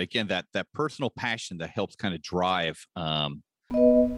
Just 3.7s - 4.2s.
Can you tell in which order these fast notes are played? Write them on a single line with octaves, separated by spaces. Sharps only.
B3 D#5 B4